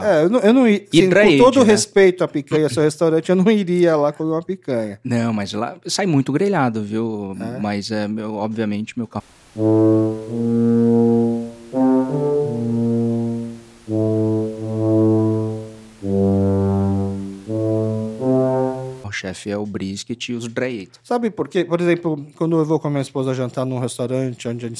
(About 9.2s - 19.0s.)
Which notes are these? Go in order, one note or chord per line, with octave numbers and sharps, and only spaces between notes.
A2
A#2
C3
D3
A#2
A2
A2
G2
A2
C3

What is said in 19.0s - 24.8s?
carro-chefe é o brisket e os dry. Sabe por quê? Por exemplo, quando eu vou com a minha esposa jantar num restaurante onde a gente